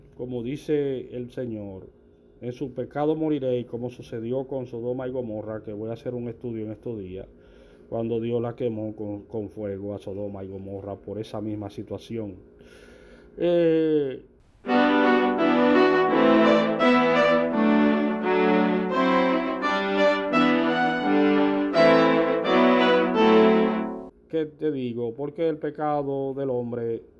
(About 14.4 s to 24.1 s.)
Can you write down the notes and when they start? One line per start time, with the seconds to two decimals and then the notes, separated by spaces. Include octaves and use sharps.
14.69 G3 B3 D4 F#4
15.04 F#4
15.39 E3 B3 D4 E4
15.74 F#4
16.10 E3 A3 C4 E4
16.45 D5
16.80 E3 B3 E4 E5
17.15 D5
17.51 F#3 A3 D4
18.21 F#3 A3 D4
18.92 F#3 C4 E4 C5
19.62 G3 D4 D5
19.97 D5
20.33 E3 B3 D4 E5
20.68 F#5
21.03 D3 G3 D4
21.74 E3 A3 C4 E4 E5
22.44 F#3 B3 E4 D5
22.80 B4
23.15 F#3 A3 C4 E4 A4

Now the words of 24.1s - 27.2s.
¿Qué te digo? Porque el pecado del hombre